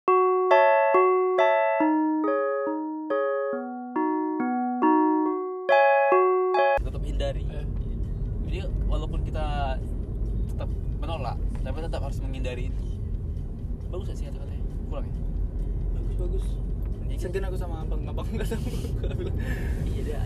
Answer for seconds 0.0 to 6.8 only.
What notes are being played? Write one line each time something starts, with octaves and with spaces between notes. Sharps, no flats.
F#4
C#5 E5 A5
F#4
C#5 E5 A5
D#4
G#4 C#5
D#4
G#4 C#5
B3
D#4 F#4
B3
D#4 F#4
F#4
C#5 E5 G#5
F#4
C#5 E5 G#5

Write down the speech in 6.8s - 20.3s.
Tetap hindari. Eh. Jadi walaupun kita tetap menolak, tapi tetap harus menghindari itu. Bagus gak sih kata-katanya? Kurang ya? bagus bagus Ini kan- segan aku sama abang abang nggak tahu Aku bilang, Iya dia ada.